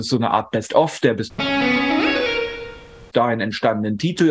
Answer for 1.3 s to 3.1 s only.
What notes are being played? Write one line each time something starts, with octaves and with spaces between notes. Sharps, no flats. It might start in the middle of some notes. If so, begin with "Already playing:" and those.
C#4
B3
C#4
D#4
C#5
B4
A#4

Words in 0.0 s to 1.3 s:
ist so eine Art Best-of der bis